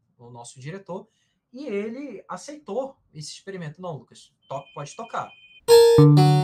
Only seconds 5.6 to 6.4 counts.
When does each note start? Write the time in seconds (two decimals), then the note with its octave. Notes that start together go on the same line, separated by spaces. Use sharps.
5.68 A#4 G#5 A5
5.98 D3
6.17 F#3